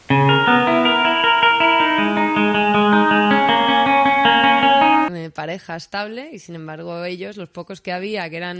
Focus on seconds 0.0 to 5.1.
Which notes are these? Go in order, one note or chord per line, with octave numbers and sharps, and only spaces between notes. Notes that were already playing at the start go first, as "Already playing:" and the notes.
C#3
A#4
B3
E4
A#4
E4
A#4
A#4
E4
D#4
G#3
D#4
G#3
G#3
G#3
D#4
G#3
C#4
A#3
C#4
C#4
C#4
A#3
C#4
C#4
D#4